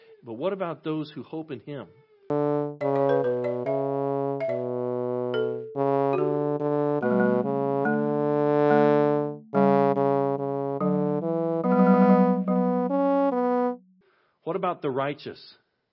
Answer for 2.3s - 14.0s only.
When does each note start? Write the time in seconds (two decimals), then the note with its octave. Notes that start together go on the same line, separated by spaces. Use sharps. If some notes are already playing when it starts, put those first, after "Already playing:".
Already playing: D3
2.81 C#3 D5
2.96 C#5
3.09 B4
3.24 B2 B4
3.44 D5
3.65 C#3 E5
4.40 E5
4.49 B2 D5
5.34 A4
5.76 C#3
6.13 F#4
6.18 D3 G4
6.60 D3
7.02 B2 A3
7.10 G3
7.20 A3
7.44 C#3
7.85 D3 A3
8.70 A3
9.54 C#3 G3
9.96 C#3
10.39 C#3
10.81 D3 F#3
11.22 E3
11.64 F#3 B3
11.72 G3
11.79 F#3
11.86 G3
11.94 F#3
12.02 G3
12.10 F#3
12.48 F#3 B3
12.90 C#4
13.32 B3